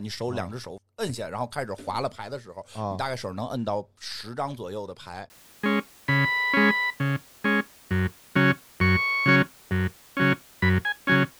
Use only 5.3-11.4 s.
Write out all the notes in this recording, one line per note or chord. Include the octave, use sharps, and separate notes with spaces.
G#3 C#4
C#3 B5
G#3 C#4
C#3
G#3 C#4
F#2
C#3 F#3 C#4
F#2 C#6
C#3 F#3 C#4
F#2
C#3 F#3 C#4
F#2 B5
G#5
C#3 F#3 C#4 G#5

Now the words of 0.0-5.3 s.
你手两只手摁下，然后开始划了牌的时候，啊你大概手能摁到十张左右的牌。